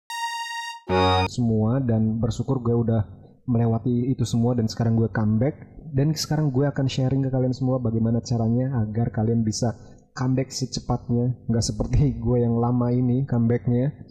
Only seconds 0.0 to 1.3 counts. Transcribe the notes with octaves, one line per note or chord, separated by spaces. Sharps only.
A#5
F#2 C#4 F#4 A#4 D#6